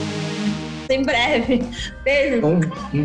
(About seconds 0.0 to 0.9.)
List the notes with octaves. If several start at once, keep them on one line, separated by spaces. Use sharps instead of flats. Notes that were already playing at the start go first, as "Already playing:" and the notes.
Already playing: G2 D#3 G#3
D#2 D#3